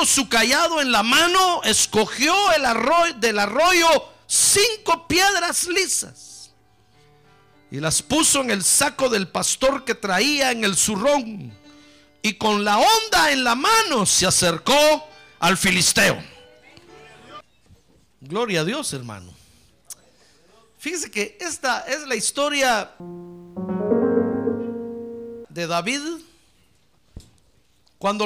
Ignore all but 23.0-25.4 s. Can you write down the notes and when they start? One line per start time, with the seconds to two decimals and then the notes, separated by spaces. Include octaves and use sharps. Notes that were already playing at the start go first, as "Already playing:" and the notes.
Already playing: F3
23.56 F#3
23.69 F#3
23.80 G#3
23.91 A#3
24.02 C4
24.17 A#3
24.33 C4
24.47 A#3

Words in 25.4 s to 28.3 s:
de David cuando